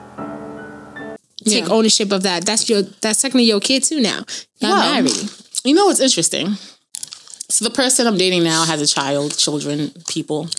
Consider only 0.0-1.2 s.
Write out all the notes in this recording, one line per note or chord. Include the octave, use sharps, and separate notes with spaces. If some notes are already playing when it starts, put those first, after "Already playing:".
Already playing: E1 D2 D3 G#5
E1 D2 D3 A3 E6
F#6
D3 A3 A6